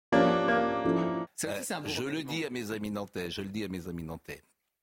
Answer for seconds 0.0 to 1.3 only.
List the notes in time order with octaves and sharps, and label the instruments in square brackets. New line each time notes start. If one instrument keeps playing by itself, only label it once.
[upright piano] F3 C#4 G4 C#5 [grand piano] A#3 D4
[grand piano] A#3
[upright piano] F3 C#4 E4 A4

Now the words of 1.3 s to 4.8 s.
euh, je le dis à mes amis nantais. Je le dis à mes amis nantais.